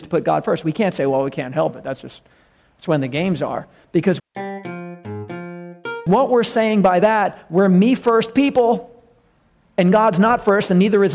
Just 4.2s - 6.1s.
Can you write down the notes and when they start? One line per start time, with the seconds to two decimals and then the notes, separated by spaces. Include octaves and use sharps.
4.36 G3
4.65 F3
5.05 G#2
5.29 F3
5.85 A#4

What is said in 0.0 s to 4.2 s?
to put God first. We can't say, well, we can't help it. That's just that's when the games are. Because